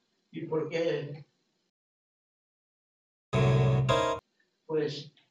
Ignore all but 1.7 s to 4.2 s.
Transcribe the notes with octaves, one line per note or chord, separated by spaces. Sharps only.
C2 F#2 A2 D3 F#3
C#4 D#4 E4 A#4 C5